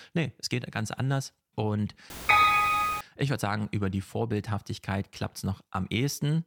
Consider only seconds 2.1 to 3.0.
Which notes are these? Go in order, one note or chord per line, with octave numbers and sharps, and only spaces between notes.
G#5 D#6 B6 C#7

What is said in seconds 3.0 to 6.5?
ich würde sagen, über die Vorbildhaftigkeit klappt es noch am ehesten.